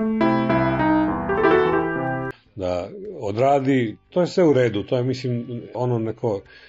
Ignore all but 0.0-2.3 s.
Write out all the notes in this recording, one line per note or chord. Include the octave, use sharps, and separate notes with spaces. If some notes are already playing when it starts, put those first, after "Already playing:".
Already playing: A3
C3 E4
C2 E4
C2 D#4
E2
G4
E2 A4
E4 G4
F#4 A4
E3
E4 G4
C3